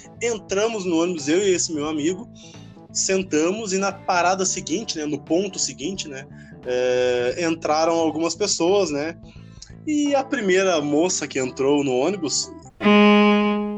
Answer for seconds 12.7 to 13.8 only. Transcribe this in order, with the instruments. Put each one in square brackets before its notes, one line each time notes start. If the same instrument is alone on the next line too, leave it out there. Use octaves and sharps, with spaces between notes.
[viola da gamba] G#3